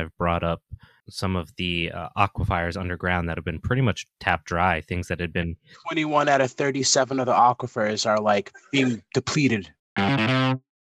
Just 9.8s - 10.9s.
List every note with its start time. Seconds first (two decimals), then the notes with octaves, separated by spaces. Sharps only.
9.98 G2
10.08 C#3
10.18 A2
10.28 C3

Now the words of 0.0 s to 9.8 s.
I've brought up some of the uh, aquifers underground that have been pretty much tapped dry, things that had been 21 out of 37 of the aquifers are like being depleted